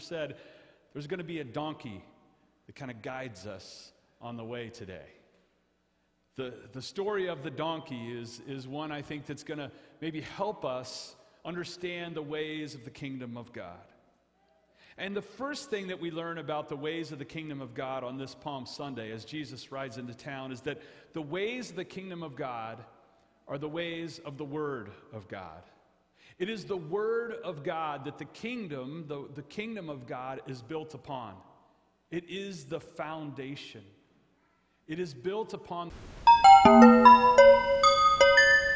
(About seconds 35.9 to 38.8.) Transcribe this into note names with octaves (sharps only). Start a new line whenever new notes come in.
A#5
G5
A#3
B4
B5
C#5
D#6
C#5
A6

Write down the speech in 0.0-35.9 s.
said, there's going to be a donkey that kind of guides us on the way today. The, the story of the donkey is, is one I think that's going to maybe help us understand the ways of the kingdom of God. And the first thing that we learn about the ways of the kingdom of God on this Palm Sunday as Jesus rides into town is that the ways of the kingdom of God are the ways of the Word of God. It is the Word of God that the kingdom, the, the kingdom of God, is built upon. It is the foundation. It is built upon